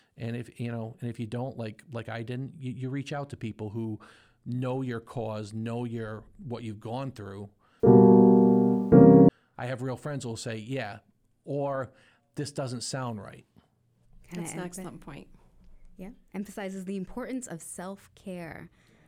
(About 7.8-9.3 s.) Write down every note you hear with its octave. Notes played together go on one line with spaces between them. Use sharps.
B2 G3 A#3
C3 E3 G3 A#3 C#4